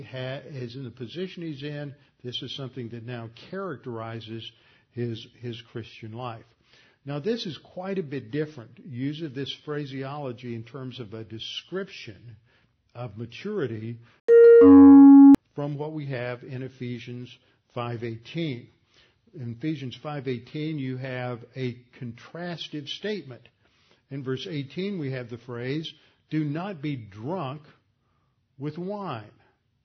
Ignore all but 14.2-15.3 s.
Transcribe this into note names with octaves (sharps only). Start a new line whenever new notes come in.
A#4
A#4
C#4